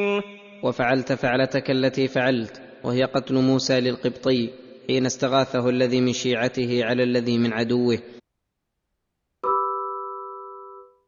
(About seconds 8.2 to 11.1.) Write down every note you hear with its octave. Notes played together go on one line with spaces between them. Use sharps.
G4 B4 B5 D6 E6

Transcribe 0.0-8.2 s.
وفعلت فعلتك التي فعلت وهي قتل موسى للقبطي حين استغاثه الذي من شيعته على الذي من عدوه